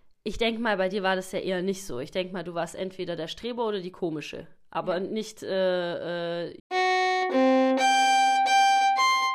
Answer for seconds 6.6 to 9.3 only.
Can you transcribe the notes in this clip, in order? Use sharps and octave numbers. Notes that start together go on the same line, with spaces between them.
F#4
C4
G5
G5
C6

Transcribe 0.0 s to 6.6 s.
ich denke mal, bei dir war das ja eher nicht so. Ich denke mal, du warst entweder der Streber oder die komische, aber nicht äh, äh,